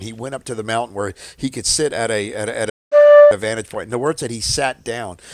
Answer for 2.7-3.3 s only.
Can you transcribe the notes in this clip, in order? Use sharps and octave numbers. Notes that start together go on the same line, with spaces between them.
D5